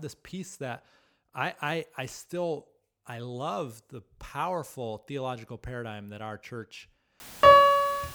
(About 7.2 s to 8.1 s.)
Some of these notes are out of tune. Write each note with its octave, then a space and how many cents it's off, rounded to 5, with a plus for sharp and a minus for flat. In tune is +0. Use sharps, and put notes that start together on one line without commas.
C#5 +30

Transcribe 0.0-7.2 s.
this piece that I, I, I still, I love the powerful theological paradigm that our church